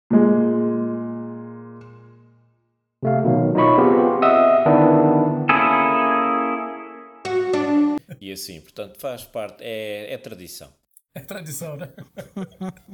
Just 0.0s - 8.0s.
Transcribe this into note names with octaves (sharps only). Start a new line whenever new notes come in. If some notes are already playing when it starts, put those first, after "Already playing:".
A#2 G#3
C3 A3 F5
B2 D#3 F#3
D#4 F4 C#5 D#5 B5 C#6
B3 C4 F4 G4 G#4
D#5 E5 F#5 D#6 E6
D3 D#3 B3 D4 E4
A#3 C#4 E4 G#4 A4
F#4
D4